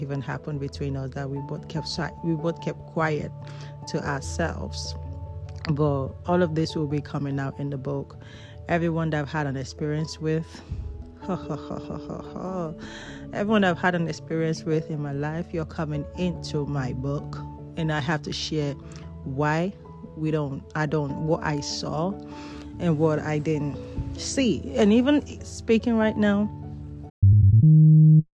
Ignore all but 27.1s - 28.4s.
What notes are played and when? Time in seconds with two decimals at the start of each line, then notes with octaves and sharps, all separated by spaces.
27.23 G2
27.33 G#2
27.43 G2
27.53 A2
27.63 D#3